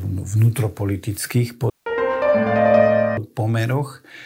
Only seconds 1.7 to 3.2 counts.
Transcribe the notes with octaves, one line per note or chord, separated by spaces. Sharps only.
A#4
C4 C5
D5
A2
F5
D#5
D5
A2 D#5